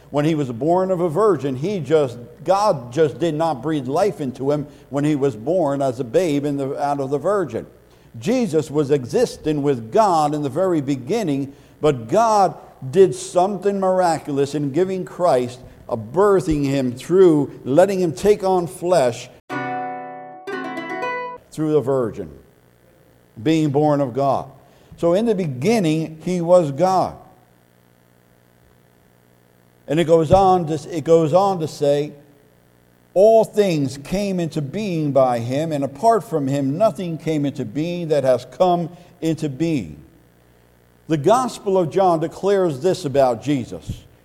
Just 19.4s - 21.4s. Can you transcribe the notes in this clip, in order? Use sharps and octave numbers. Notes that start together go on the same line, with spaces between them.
C3 E3 B3 D4 F#4
G4
E3 A3 C4 F#4
E4
E4
F#4
B4